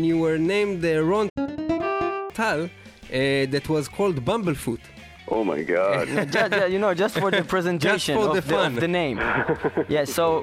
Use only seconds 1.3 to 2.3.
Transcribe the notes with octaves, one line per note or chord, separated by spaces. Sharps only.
C#4
D4
D#4
E4
F4 G4
F4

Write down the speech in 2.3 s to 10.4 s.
Tal, uh, that was called Bumblefoot. Oh my God. just, you know, just for the presentation for of, the the, of the name. yeah, so